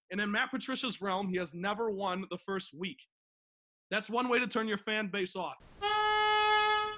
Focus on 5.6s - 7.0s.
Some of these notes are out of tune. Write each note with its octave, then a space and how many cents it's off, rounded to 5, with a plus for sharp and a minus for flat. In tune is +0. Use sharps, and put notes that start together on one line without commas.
G#4 +40